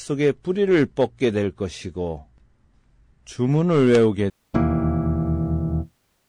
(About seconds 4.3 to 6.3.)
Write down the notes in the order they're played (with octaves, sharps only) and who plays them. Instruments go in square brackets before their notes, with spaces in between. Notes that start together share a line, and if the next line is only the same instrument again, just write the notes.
[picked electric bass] E1 D#2 E3 A#3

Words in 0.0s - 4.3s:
속에 뿌리를 뻗게 될 것이고 주문을 외우게